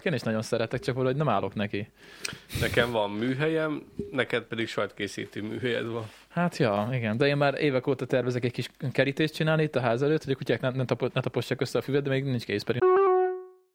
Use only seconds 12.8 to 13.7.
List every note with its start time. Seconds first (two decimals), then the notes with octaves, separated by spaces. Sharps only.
12.81 F#4
12.96 G4
13.07 F#4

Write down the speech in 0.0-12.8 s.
Én is nagyon szeretek, csak valahogy nem állok neki. Nekem van műhelyem, neked pedig sajtkészítő műhelyed van. Hát ja, igen. De én már évek óta tervezek egy kis kerítést csinálni itt a ház előtt, hogy a kutyák ne, ne, tapo, ne tapossák össze a füvet, de még nincs kész, pedig